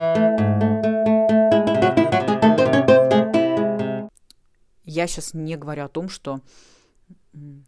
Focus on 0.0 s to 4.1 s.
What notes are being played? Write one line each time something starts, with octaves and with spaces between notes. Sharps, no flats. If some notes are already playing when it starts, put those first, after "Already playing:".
Already playing: E3
A3
G#2
A3
A3
A3
A3
G#3 E4
E4
C3
F#3 F#4
D#3 E4
F#3 F#4
C3
G#3 G#4
D#3 A3 A4
C4 C5
C3
C#4 C#5
C3 C4 C5
G#3 A3 G#4
C3 E4
G#3
C3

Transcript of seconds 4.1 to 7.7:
Я сейчас не говорю о том, что